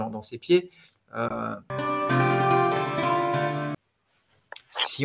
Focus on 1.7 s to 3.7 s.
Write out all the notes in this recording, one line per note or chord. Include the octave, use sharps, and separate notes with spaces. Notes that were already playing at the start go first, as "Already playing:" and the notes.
Already playing: C3 G3
D4
C3 F3 A3 F4
G4
F4
G4
F4
D3 G3 A4
E4
F4
D3 A3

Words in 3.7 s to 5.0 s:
si